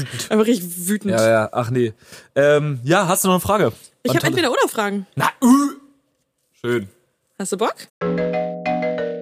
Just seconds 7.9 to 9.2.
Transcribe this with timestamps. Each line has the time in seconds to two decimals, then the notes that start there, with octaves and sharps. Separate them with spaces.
8.01 F3 B3 D4 G#4 B4
8.18 B4 D#5
8.33 D#5 F#5
8.66 F3 B3 D4 D#5 F#5
8.82 B4 D#5
8.98 A#4 D5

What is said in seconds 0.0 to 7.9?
Einfach richtig wütend. ja, ja, ach nee. Ähm, ja, hast du noch eine Frage? ich habe entweder oder Fragen. Na, uh. Schön. Hast du Bock?